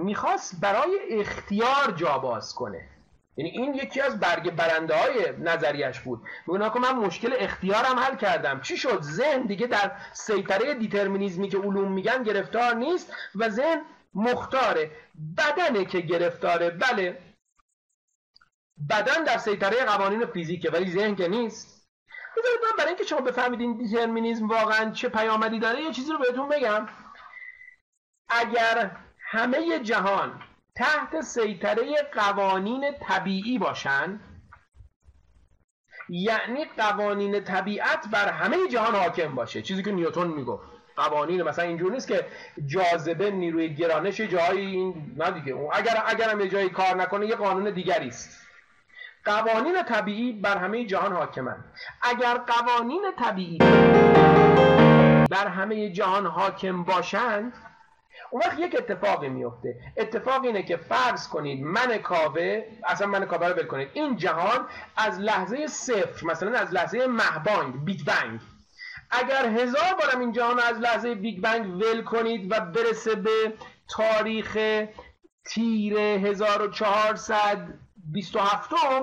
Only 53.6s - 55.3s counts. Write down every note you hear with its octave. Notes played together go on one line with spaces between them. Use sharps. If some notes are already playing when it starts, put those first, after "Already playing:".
Already playing: F2 D#3 G3 A#3 F4 C5
A#4
G#4
F2 D#3 A#3 G4
G#4
C5
D#2 D#3 A#3 C5
C#5